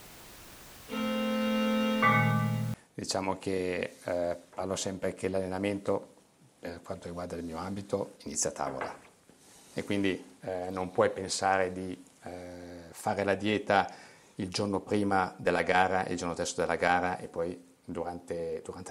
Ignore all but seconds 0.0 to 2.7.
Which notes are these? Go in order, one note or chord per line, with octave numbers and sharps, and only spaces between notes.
A3 C4 A#4
A#2 D#3 G#3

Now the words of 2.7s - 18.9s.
Diciamo che eh, parlo sempre che l'allenamento, per quanto riguarda il mio ambito, inizia a tavola e quindi eh, non puoi pensare di eh, fare la dieta il giorno prima della gara e il giorno stesso della gara e poi durante, durante